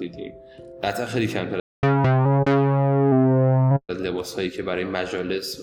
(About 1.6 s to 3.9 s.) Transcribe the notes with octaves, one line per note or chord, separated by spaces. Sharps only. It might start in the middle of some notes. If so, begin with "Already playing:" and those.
C#3
C3
C#3
C#3
C3
C#3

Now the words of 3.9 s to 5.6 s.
از لباس هایی که برای مجالس